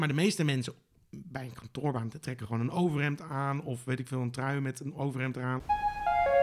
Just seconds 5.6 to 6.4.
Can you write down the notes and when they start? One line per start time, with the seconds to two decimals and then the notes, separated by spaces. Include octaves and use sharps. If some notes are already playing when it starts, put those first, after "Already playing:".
5.69 G#5
5.87 G#5
6.07 F5
6.26 C#5